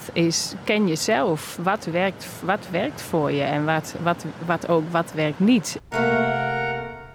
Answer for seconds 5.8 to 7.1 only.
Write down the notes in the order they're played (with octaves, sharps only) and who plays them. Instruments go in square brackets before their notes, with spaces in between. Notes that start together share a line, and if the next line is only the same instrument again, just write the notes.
[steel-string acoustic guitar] C3 A3 A#3 [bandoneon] A#4 F#5 A#5